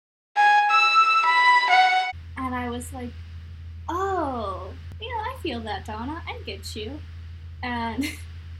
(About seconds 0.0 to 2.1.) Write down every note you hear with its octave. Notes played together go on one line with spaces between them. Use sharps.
G#5
E6
B5
F#5